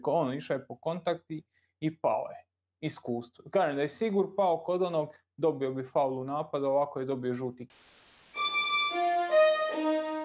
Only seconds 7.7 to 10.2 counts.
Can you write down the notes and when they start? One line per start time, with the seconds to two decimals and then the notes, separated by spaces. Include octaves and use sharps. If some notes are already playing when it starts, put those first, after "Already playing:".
8.36 D6
8.92 F4
9.31 D#5
9.74 D#4